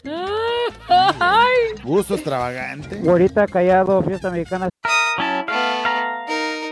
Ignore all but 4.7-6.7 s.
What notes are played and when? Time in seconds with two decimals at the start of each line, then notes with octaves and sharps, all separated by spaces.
4.85 A#4 E5 D#6
5.18 F#3 C#4 E4 A5
5.48 A3 B3 F5
5.85 F5 A#5
6.28 D#4 A#4